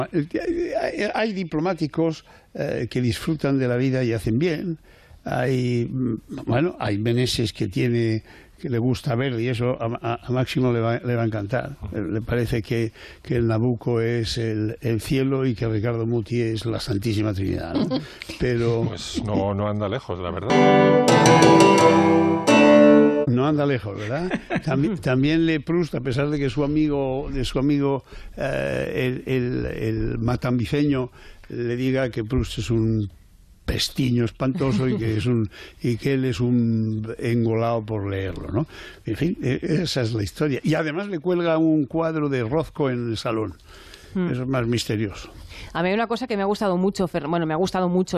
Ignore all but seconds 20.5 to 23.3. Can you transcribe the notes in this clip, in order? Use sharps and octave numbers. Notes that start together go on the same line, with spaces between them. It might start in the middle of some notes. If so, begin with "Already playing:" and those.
Already playing: E2 D3 G3 B3
E2 D3 E3 A3
E3
G3
G3
G2 E3 G3
D2 D3 A3 D4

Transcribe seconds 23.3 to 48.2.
no anda lejos, ¿verdad? También, también le Proust, a pesar de que su amigo, de su amigo eh, el, el, el matambiceño le diga que Proust es un pestiño espantoso y que es un y que él es un engolado por leerlo, ¿no? En fin, e- esa es la historia. Y además le cuelga un cuadro de Rozco en el salón. Es más misterioso. A mí hay una cosa que me ha gustado mucho, bueno, me ha gustado mucho